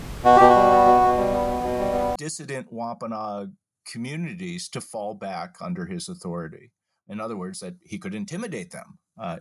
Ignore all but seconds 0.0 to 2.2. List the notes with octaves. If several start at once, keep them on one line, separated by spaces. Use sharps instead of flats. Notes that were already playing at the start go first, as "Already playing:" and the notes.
B2 F#4
B2 G4
F#4
G3
B3
B2
B2
G3
B3
B2
B2
G3
B3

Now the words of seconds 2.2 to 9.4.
dissident Wampanoag communities to fall back under his authority. In other words, that he could intimidate them uh,